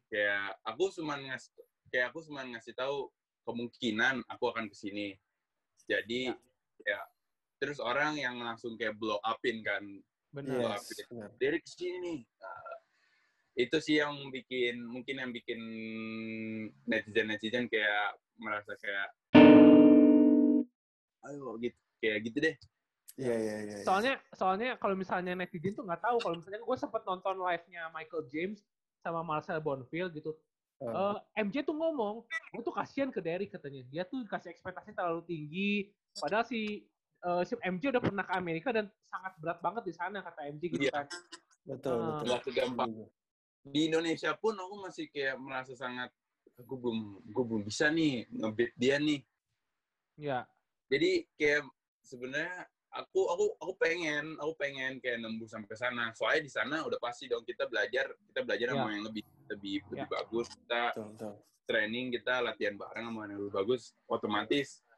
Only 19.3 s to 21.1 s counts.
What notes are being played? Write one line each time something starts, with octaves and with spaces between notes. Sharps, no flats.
B3 D4 D#4 A4 A#4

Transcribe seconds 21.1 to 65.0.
ayo gitu kayak gitu deh Iya, iya, iya. iya. Soalnya soalnya kalau misalnya netizen tuh nggak tahu kalau misalnya gue sempet nonton live-nya Michael James sama Marcel Bonfield gitu. Ah. Eh, MJ tuh ngomong, gue tuh kasihan ke Derry katanya. Dia tuh kasih ekspektasi terlalu tinggi. Padahal si eh, si MJ udah pernah ke Amerika dan sangat berat banget di sana kata MJ gitu Iya. kan. betul, Ah. betul. segampang di Indonesia pun aku masih kayak merasa sangat gue belum gue belum bisa nih ngebit dia nih Ya. jadi kayak sebenarnya aku aku aku pengen aku pengen kayak nembus sampai sana soalnya di sana udah pasti dong kita belajar kita belajar sama Ya. yang lebih lebih lebih Ya. bagus kita Betul, betul. training kita latihan bareng sama yang lebih bagus otomatis